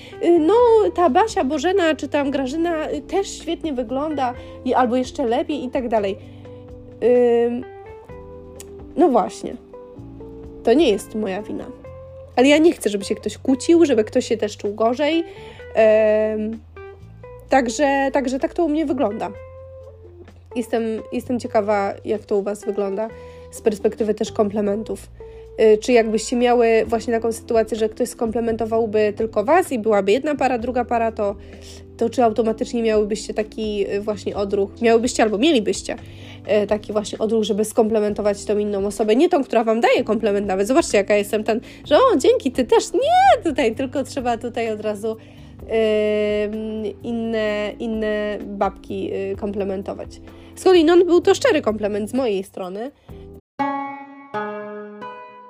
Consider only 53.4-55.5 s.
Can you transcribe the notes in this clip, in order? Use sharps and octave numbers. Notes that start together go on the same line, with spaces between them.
C#4
G#3
B4